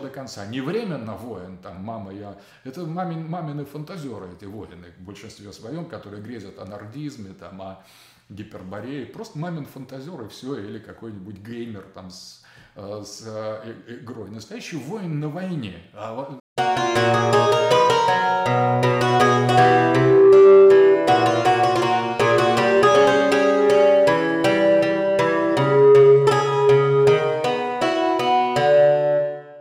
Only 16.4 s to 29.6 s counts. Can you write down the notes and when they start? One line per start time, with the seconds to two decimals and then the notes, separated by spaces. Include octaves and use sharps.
16.58 A#3 F#4
16.77 F4
16.95 A#2 F#4
17.14 G#4
17.33 D#4 G#4
17.52 A#4
17.71 F3 B4
17.90 A#4
18.08 F#3
18.46 B2
18.83 B2
19.01 F#4
19.20 B2 G#4
19.49 F#4
19.57 E3 G4
19.95 C3
20.33 D4
20.70 E3
21.07 A#2 F#4
21.26 F4
21.45 A#2 F#4
21.63 F#4
21.76 F4
21.82 A#3 F#4
22.19 A#2 G#4
22.38 F#4
22.57 G3 G4
22.83 G#4
22.95 C#4
23.07 C5
23.32 G3 G#4
23.70 C#4
24.07 E3
24.44 G3
24.82 G3
25.19 E3
25.57 C#3
25.95 C#3
26.27 A4
26.31 C#3 G#4
26.69 C#3
27.07 D#3
27.44 B3
27.81 E4 F#4
28.19 B3
28.56 D3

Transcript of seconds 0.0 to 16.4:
до конца. Не временно воин, там, мама, я... Это мамин, мамины фантазеры, эти воины, в большинстве своем, которые грезят о нордизме, там, о гиперборее. Просто мамин фантазер и все, или какой-нибудь геймер там с, э, с э, игрой. Настоящий воин на войне. А